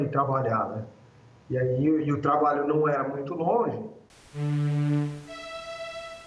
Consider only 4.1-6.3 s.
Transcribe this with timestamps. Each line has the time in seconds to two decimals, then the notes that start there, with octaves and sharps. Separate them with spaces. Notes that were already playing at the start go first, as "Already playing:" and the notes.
4.32 D3
5.26 E5